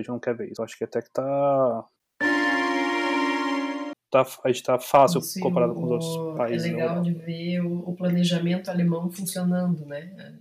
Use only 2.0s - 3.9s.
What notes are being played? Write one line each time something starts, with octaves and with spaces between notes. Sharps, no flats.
C#4 D4 F4 A#4 C6 A6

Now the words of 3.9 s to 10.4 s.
tá, a gente tá fácil Isso, comparado com os outros países. É legal de ver o, o, planejamento alemão funcionando, né?